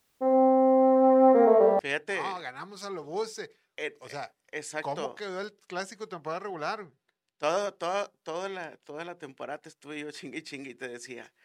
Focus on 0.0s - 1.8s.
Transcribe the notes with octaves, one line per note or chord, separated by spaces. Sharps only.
C4
A#3
A3
G3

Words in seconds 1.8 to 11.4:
Fíjate. No, ganamos a Lobuse. Eh, O sea, Exacto. ¿cómo quedó el clásico temporada regular? Todo, todo, toda, la, toda la temporada te estuve yo chingue chingue y te decía,